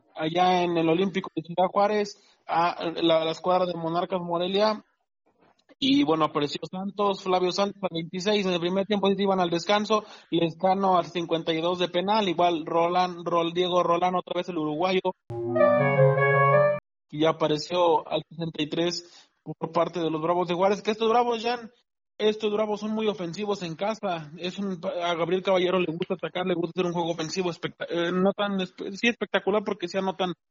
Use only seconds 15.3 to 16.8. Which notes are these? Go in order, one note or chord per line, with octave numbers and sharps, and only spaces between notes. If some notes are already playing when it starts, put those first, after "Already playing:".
Already playing: A#2
B3
D#5
F#3 D5
C#3 C#5
C#3 C5
C#3 C#5
C#3 C#5
F#3 D5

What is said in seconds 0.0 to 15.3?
allá en el Olímpico de Ciudad Juárez a la, escuadra de Monarcas Morelia. Y bueno, apareció Santos, Flavio Santos al 26, en el primer tiempo se iban al descanso, Lescano al 52 de penal, igual Roland, Rol, Diego Roland otra vez el uruguayo,